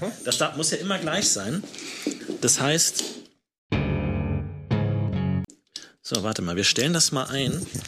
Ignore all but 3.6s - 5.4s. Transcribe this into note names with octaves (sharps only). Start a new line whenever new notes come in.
F#1 D2 G2 C#3
G#2 C#3 E3
F#2 C#3